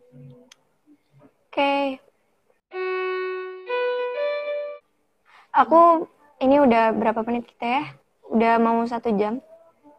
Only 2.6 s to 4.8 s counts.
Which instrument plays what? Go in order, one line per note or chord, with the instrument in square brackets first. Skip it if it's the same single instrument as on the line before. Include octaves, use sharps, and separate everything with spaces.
[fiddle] F#4
B4
D5